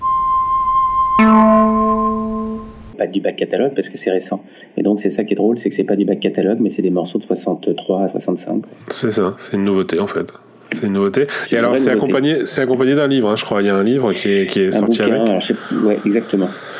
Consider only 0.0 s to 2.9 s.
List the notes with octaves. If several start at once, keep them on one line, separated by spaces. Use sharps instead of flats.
C6
A3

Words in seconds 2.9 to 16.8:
pas être du back catalogue parce que c'est récent. Et donc c'est ça qui est drôle, c'est que c'est pas du back catalogue, mais c'est des morceaux de 63 à 65. C'est ça, c'est une nouveauté en fait. C'est une nouveauté. Et alors, c'est accompagné, c'est accompagné d'un livre, hein, je crois. Il y a un livre qui est, qui est sorti avec. Alors, Ouais, exactement.